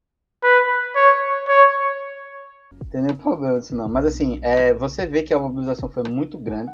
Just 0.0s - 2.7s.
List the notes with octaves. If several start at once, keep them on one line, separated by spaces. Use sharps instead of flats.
B4
C#5
C#5